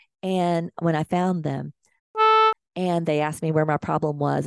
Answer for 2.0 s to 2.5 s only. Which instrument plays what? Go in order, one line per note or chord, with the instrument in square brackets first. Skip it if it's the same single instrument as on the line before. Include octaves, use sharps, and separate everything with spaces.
[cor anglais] A4